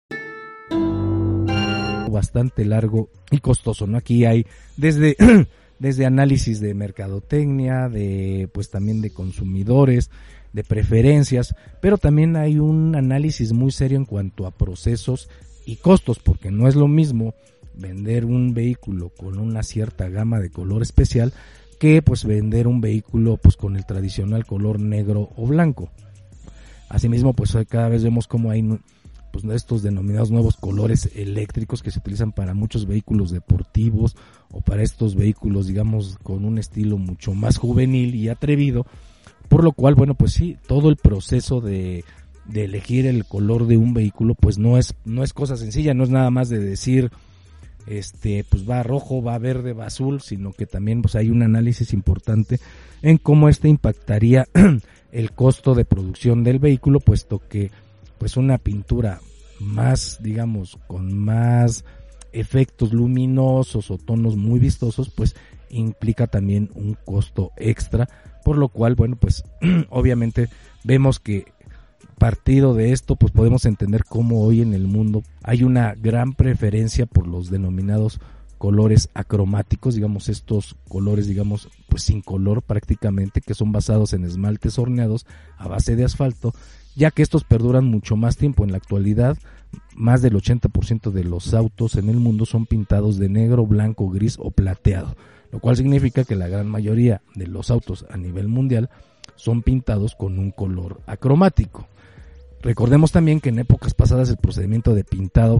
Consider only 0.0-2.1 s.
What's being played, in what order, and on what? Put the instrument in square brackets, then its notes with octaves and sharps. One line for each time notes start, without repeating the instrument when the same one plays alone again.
[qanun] A4
[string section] G1 [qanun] E4 F5
[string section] C2 G#2 F6 [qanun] C5 G5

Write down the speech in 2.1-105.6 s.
bastante largo y costoso, ¿no? Aquí hay desde desde análisis de mercadotecnia, de pues también de consumidores, de preferencias, pero también hay un análisis muy serio en cuanto a procesos y costos, porque no es lo mismo vender un vehículo con una cierta gama de color especial que pues vender un vehículo pues con el tradicional color negro o blanco. Asimismo, pues cada vez vemos como hay pues estos denominados nuevos colores eléctricos que se utilizan para muchos vehículos deportivos o para estos vehículos digamos con un estilo mucho más juvenil y atrevido por lo cual, bueno, pues sí, todo el proceso de, de elegir el color de un vehículo, pues no es, no es cosa sencilla, no es nada más de decir, este, pues va rojo, va verde, va azul, sino que también pues hay un análisis importante en cómo este impactaría el costo de producción del vehículo, puesto que pues una pintura más, digamos, con más efectos luminosos o tonos muy vistosos, pues implica también un costo extra por lo cual, bueno, pues obviamente vemos que partido de esto, pues podemos entender cómo hoy en el mundo hay una gran preferencia por los denominados colores acromáticos, digamos estos colores, digamos, pues sin color prácticamente, que son basados en esmaltes horneados a base de asfalto, ya que estos perduran mucho más tiempo. En la actualidad, más del 80% de los autos en el mundo son pintados de negro, blanco, gris o plateado lo cual significa que la gran mayoría de los autos a nivel mundial son pintados con un color acromático. Recordemos también que en épocas pasadas el procedimiento de pintado